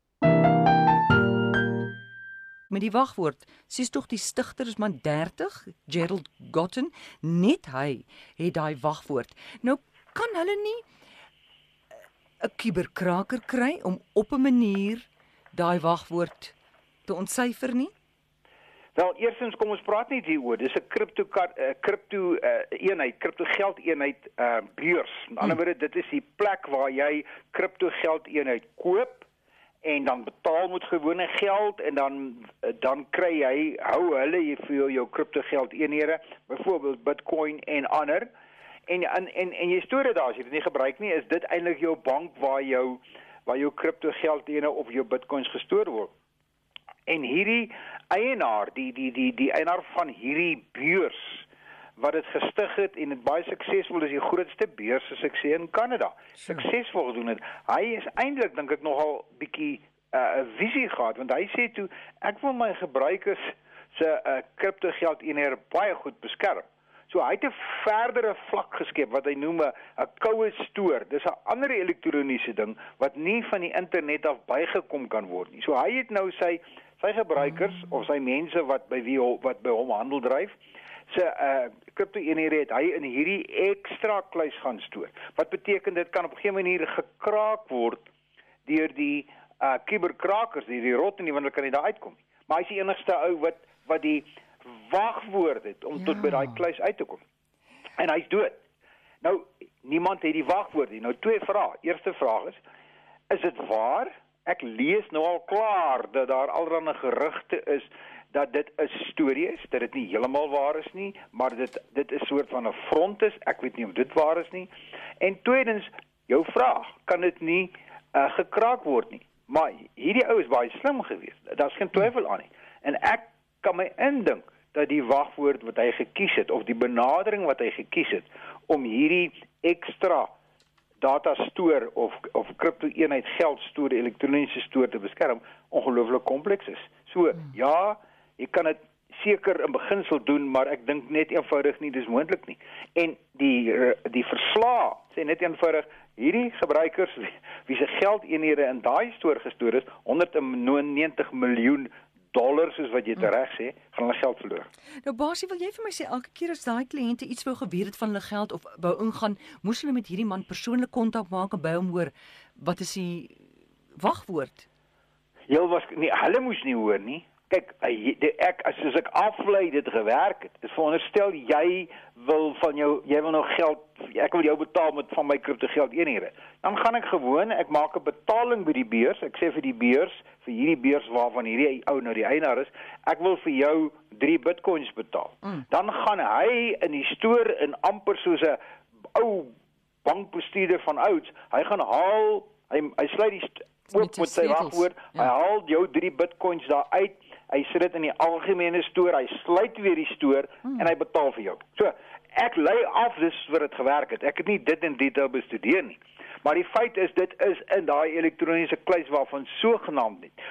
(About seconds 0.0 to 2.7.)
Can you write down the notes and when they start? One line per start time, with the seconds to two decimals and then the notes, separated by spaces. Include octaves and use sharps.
0.22 C3 E3 A#3 D4 E5
0.44 F5
0.66 G5
0.87 A5
1.09 A#2 G3 A#3 F6
1.54 G6